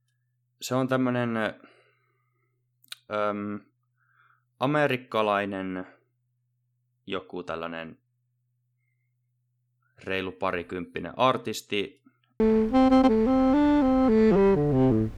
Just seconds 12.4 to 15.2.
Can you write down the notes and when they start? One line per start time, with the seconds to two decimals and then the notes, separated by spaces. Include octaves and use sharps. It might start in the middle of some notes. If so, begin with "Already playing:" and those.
Already playing: A3
12.72 C4
12.90 C4
13.03 C4
13.08 A3
13.27 C4
13.54 D4
13.82 C4
14.09 A3
14.32 F3
14.36 G3
14.55 D3
14.72 C3
14.91 A2